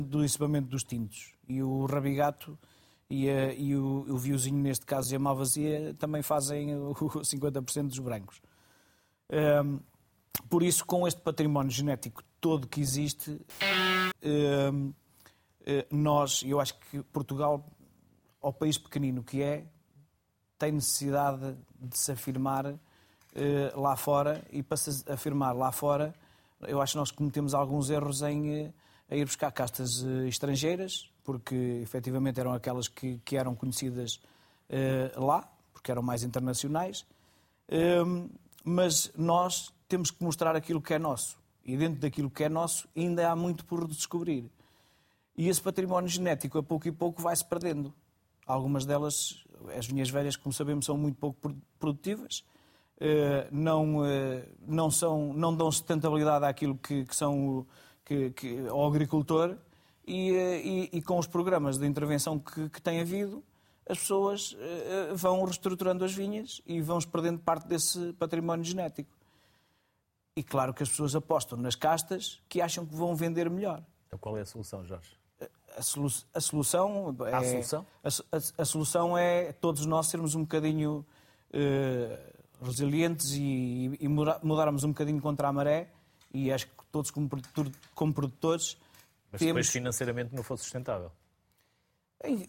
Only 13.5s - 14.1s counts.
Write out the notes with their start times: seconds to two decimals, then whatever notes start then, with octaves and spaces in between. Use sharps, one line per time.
13.62 G3
13.72 F#3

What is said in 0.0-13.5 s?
do equipamento dos tintos. E o Rabigato e, uh, e o, o Viozinho, neste caso, e a Malvazia também fazem o 50% dos brancos. Um, ehm, por isso, com este património genético todo que existe, um,